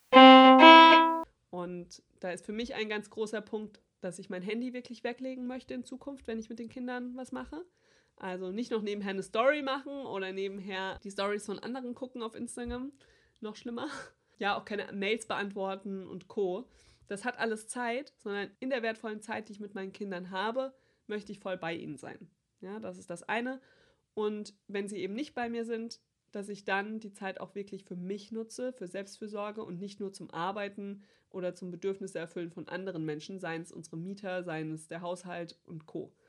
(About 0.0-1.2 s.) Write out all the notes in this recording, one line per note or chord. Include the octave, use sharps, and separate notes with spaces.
C4
E4